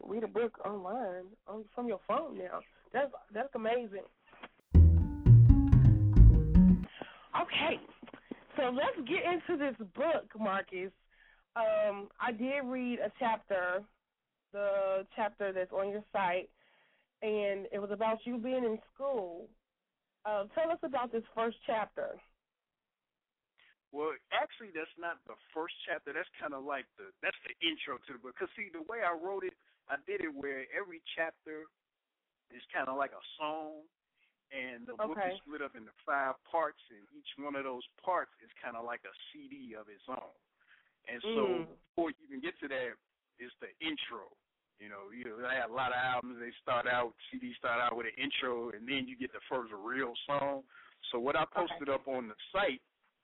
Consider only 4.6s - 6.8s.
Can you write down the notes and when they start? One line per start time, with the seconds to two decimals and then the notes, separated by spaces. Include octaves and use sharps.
4.75 E2
5.01 D4
5.26 A#2
5.49 C#4
5.72 C3
5.85 G#2
6.16 A1
6.34 D#3
6.55 F#3
6.70 B3